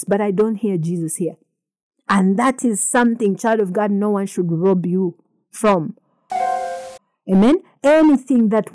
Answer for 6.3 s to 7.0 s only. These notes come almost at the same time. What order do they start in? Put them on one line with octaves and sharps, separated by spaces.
F#5 F5 C5